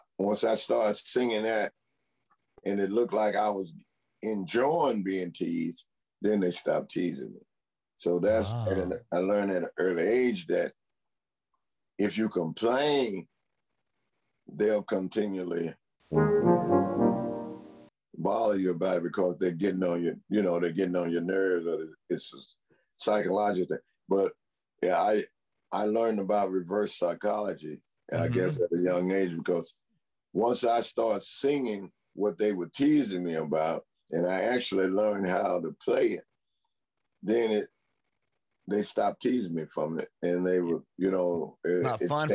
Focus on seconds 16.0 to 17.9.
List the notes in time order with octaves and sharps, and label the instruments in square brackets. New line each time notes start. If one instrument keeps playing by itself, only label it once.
[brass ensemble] D#2 D#3 G#3
C2 A#2 F3
G2 G3 C#4 F4
C2 A#2 G3 A#3 D#4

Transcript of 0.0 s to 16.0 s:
once I started singing that, and it looked like I was enjoying being teased, then they stopped teasing me. So that's wow. I learned at an early age that if you complain, they'll continually